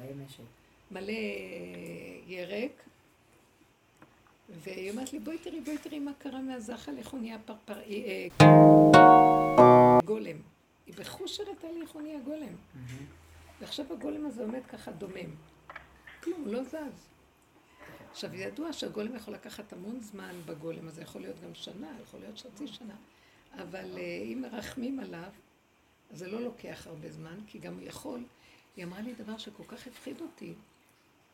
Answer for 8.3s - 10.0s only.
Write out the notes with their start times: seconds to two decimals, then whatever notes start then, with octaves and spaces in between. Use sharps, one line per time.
8.40 D#3 F3 G#3
8.93 A#3 F#4 C#5
9.58 B2 D6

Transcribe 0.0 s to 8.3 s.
מלא ירק, והיא אומרת לי, בואי תראי, בואי תראי מה קרה מהזחל, איך הוא נהיה פרפר, אה,